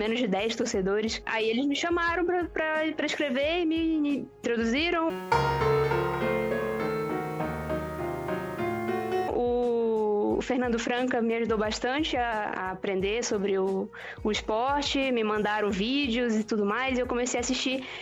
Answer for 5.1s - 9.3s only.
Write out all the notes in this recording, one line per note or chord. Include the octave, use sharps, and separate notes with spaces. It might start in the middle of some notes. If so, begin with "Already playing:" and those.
Already playing: F#3
C#2 A#4
C#2 A4
A4
F3 A#4
A#4
A3 C5
A3 C#5
D#3 A4
D#3 F#4
D#2 D#4
F#3 D#4
C3 F4
F#3 D#4
A2 F4
A3 F#4
F#4